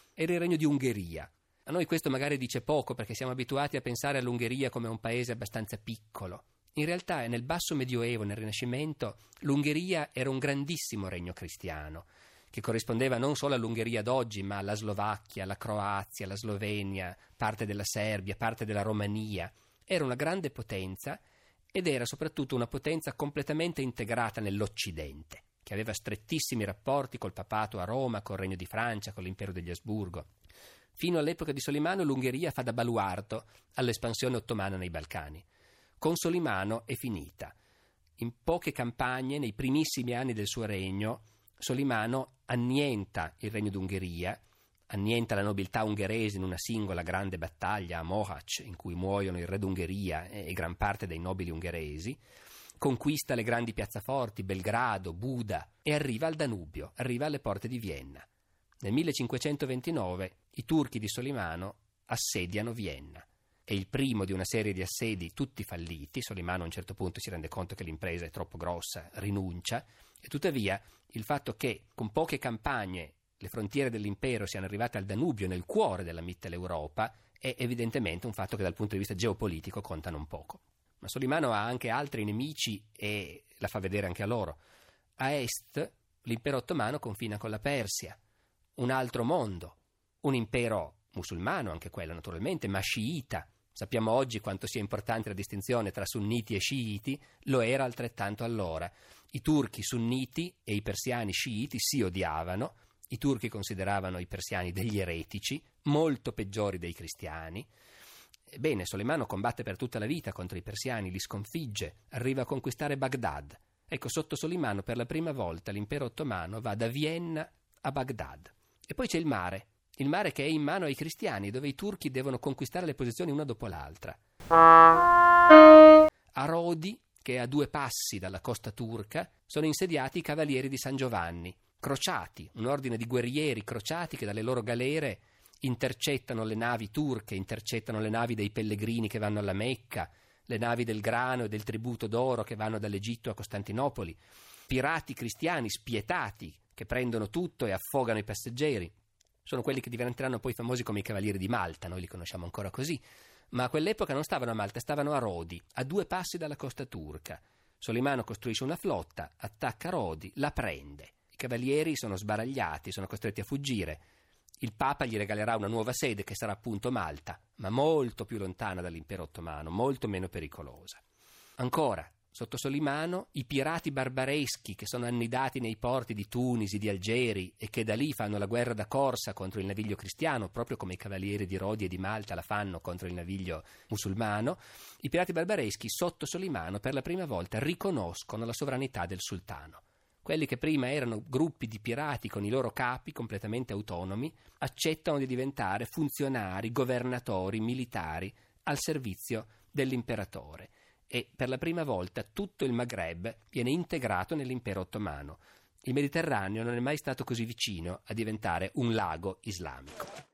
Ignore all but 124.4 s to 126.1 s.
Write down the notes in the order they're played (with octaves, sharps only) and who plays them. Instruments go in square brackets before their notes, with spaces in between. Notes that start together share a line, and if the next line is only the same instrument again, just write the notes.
[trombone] E3
F4
[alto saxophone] D#4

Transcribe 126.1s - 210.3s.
A Rodi, che è a due passi dalla costa turca, sono insediati i cavalieri di San Giovanni, crociati, un ordine di guerrieri crociati che dalle loro galere intercettano le navi turche, intercettano le navi dei pellegrini che vanno alla Mecca, le navi del grano e del tributo d'oro che vanno dall'Egitto a Costantinopoli, pirati cristiani spietati che prendono tutto e affogano i passeggeri sono quelli che diventeranno poi famosi come i Cavalieri di Malta, noi li conosciamo ancora così, ma a quell'epoca non stavano a Malta, stavano a Rodi, a due passi dalla costa turca. Solimano costruisce una flotta, attacca Rodi, la prende. I cavalieri sono sbaragliati, sono costretti a fuggire. Il Papa gli regalerà una nuova sede che sarà appunto Malta, ma molto più lontana dall'impero ottomano, molto meno pericolosa. Ancora, Sotto Solimano, i pirati barbareschi che sono annidati nei porti di Tunisi, di Algeri e che da lì fanno la guerra da corsa contro il naviglio cristiano, proprio come i cavalieri di Rodi e di Malta la fanno contro il naviglio musulmano, i pirati barbareschi sotto Solimano per la prima volta riconoscono la sovranità del sultano. Quelli che prima erano gruppi di pirati con i loro capi completamente autonomi, accettano di diventare funzionari, governatori, militari al servizio dell'imperatore e per la prima volta tutto il Maghreb viene integrato nell'impero ottomano. Il Mediterraneo non è mai stato così vicino a diventare un lago islamico.